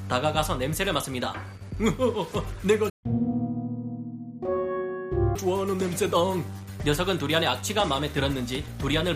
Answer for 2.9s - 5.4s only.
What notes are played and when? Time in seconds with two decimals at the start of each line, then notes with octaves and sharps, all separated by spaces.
3.05 A#2 D#3 G#3 A#3 B3
4.42 F#4 C#5
5.11 C2 G#2 F4 G4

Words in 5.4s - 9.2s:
좋아하는 냄새다. 녀석은 두리안의 악취가 마음에 들었는지 두리안을